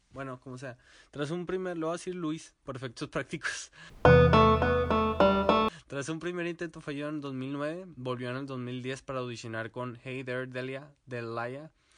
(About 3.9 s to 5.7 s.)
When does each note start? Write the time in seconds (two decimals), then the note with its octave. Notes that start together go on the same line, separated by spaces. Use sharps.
4.05 E2 C3 E3 B3
4.33 A3
4.62 B3
4.90 A3
5.20 G3
5.49 A3